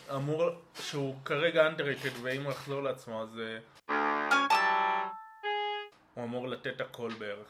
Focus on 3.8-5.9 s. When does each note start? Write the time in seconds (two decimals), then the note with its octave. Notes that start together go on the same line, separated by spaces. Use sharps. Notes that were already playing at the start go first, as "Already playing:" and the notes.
3.89 D2
4.31 C#4 G#5 F6
4.50 E3 F#3 G3 A5 D#6 E6
5.43 G#4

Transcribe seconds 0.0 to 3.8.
אמור, שהוא כרגע underrated ואם הוא יחזור לעצמו אז אה,